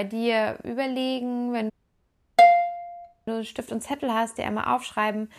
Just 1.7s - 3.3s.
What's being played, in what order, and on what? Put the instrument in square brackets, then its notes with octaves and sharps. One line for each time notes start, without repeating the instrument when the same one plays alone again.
[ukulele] F5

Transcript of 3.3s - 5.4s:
du Stift und Zettel hast, dir einmal aufschreiben,